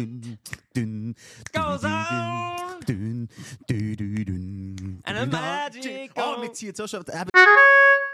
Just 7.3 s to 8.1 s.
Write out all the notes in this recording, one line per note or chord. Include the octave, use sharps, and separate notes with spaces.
F#4
G#4
C#5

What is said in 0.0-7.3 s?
dun, dun, goes on. And dun. the magic Oh, wir ziehen auch schon. Eben,